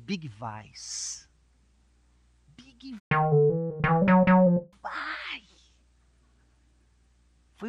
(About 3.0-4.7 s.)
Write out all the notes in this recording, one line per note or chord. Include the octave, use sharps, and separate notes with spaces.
D#3
D3
E3
D#3
D#3
E3
G3
F#3
F#3
F3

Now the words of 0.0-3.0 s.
big vais. Big